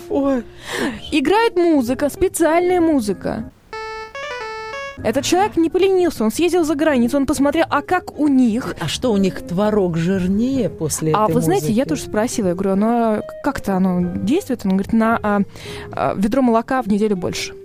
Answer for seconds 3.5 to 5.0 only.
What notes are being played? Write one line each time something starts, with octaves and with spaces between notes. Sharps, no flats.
A4
C#5
D5
B4
A4
C#5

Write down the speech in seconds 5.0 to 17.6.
Этот человек не поленился, он съездил за границу, он посмотрел, а как у них. А что у них творог жирнее после а этой вы знаете, я тоже спросила, я говорю, ну а как-то оно действует? Он говорит, на а, а, ведро молока в неделю больше.